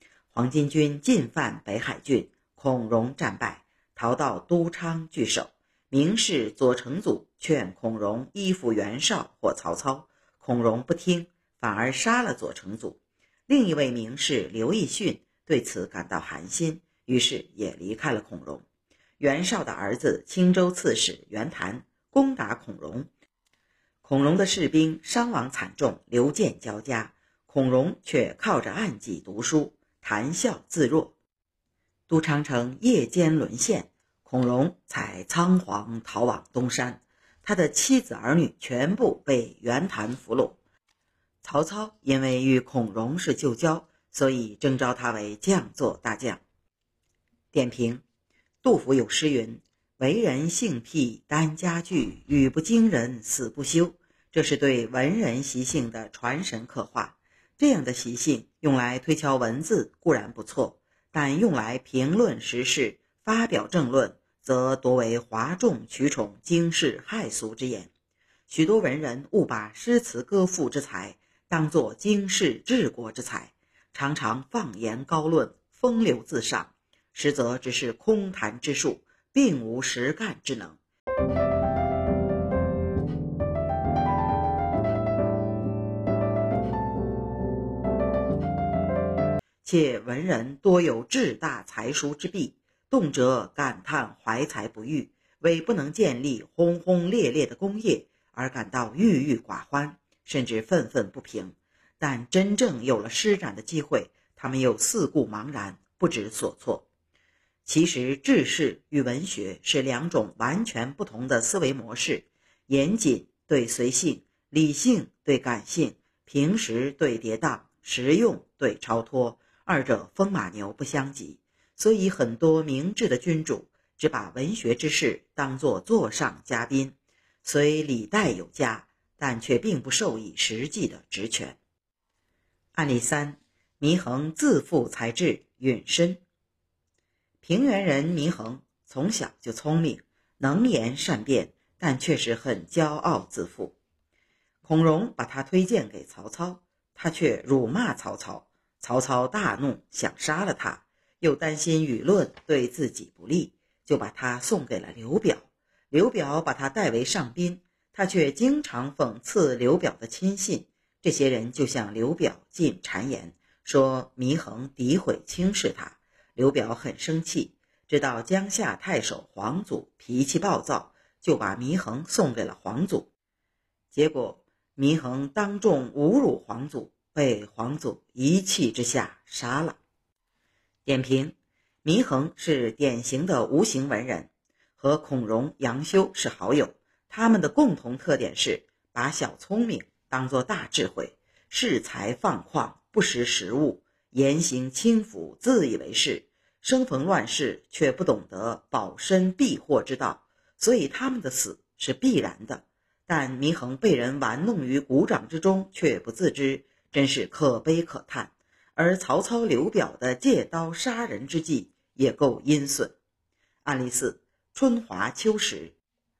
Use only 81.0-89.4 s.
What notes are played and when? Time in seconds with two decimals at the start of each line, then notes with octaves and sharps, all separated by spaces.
81.07 C5
81.17 F1 E2 C3 G3 C4 D5
81.29 D5
81.36 E5
81.40 D5
81.51 E5
81.61 F1 E2 C3 G3 C4 G5
81.76 F5
81.91 E5
82.07 F1 E2 C3 G3 C4 D5
82.29 D5
82.51 F1 E2 C3 G3 C4 C5
82.95 E1 E2 D3
83.39 E1 E2 D3 D5
83.55 E5
83.69 G5
83.84 E1 E2 D3 F5
83.96 G5
84.06 B5
84.18 A5
84.29 E1 E2 D3 G5
84.44 G5
84.58 F5
84.73 A2 G3 D4 E5
84.84 E5
84.95 E5
85.06 E5
85.18 A2 G3 D4 D5
85.62 A2 G3 D4
86.07 A2 G3 D4 E5
86.21 D5
86.36 E5
86.51 C2 B2 A3 C4 F5
86.73 A5
86.95 C2 B2 A3 C4
87.39 C2 B2 A3 C4
87.84 C2 B2 A3 C4 E5
88.00 D5
88.14 D5
88.28 F2 D3 G3
88.43 F5
88.58 F5
88.73 F2 D3 G3 E5
88.89 C5
88.96 D5
89.18 D3 G3 E5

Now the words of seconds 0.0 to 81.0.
黄巾军进犯北海郡，孔融战败，逃到都昌据守。明士左承祖劝孔融依附袁绍或曹操，孔融不听，反而杀了左承祖。另一位名士刘义训对此感到寒心，于是也离开了孔融。袁绍的儿子青州刺史袁谭攻打孔融，孔融的士兵伤亡惨重，流箭交加，孔融却靠着暗计读书，谈笑自若。都昌城夜间沦陷。孔融才仓皇逃往东山，他的妻子儿女全部被袁谭俘虏。曹操因为与孔融是旧交，所以征召他为将作大将。点评：杜甫有诗云：“为人性癖单家具，语不惊人死不休。”这是对文人习性的传神刻画。这样的习性用来推敲文字固然不错，但用来评论时事、发表政论。则多为哗众取宠、惊世骇俗之言。许多文人误把诗词歌赋之才当作经世治国之才，常常放言高论、风流自赏，实则只是空谈之术，并无实干之能。